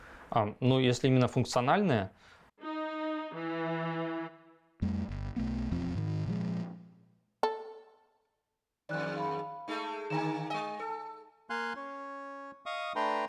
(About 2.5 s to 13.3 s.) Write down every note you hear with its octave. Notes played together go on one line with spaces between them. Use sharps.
D#4
E3
F2 G3 A3
G1
B1 A3 B3
E1 F2 F3 C4
G#2 D#3
A#2 F3 G#3
A4
F2 G#2 D#3 D5 F#6
F5 B5
G#3 A3 D#4
D3 D#3 A#3 G#5 A#5 E7
G#3 D#5 G#5
A4
A#3 F5 G#5 C6 F#6
C#4 C#5
D#5 F5 C#6 D#6
A3 D4 B4 G5 A#5 C6